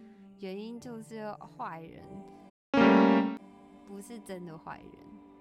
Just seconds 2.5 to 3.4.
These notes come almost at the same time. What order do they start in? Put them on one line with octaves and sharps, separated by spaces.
C#4 A#3 G3 A3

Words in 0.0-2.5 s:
原因就是坏人